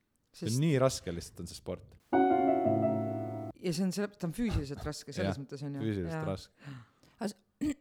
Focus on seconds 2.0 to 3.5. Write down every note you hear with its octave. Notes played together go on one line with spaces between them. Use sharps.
C#4 F#4 F#5
F4 F5
C#4
E5
A2 E5
E5